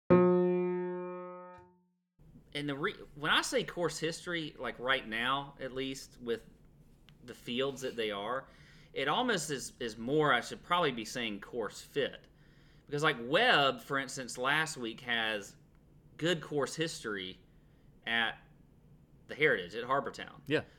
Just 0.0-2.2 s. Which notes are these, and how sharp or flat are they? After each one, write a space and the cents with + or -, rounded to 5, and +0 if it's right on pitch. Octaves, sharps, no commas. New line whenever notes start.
F3 +45